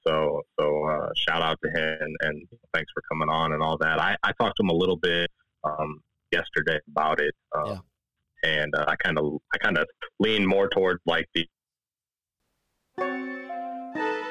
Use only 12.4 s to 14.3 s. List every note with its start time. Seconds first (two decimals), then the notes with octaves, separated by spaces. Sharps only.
12.98 C4 F#4 C#5 A6 C#7
13.49 F5
13.95 D#4 A4 B4 A5 A#6